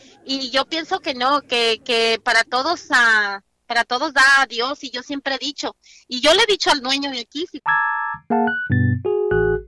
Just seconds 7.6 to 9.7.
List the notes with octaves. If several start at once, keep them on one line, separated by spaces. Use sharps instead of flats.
A5 A#5 D6 E6 G#6 A6
A#3 G#4 F5 F#5 A5
F#6
G2 B2 B3 A6
F#4 G#4
A1 F#4 G#4 F#6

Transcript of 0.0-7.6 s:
Y yo pienso que no, que, que para todos ah, para todos da a Dios y yo siempre he dicho, y yo le he dicho al dueño de aquí, si